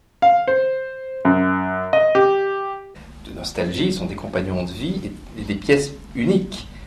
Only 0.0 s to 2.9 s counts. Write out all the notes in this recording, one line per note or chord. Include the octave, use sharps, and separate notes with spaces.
F5
C5
F#2
D#5
G4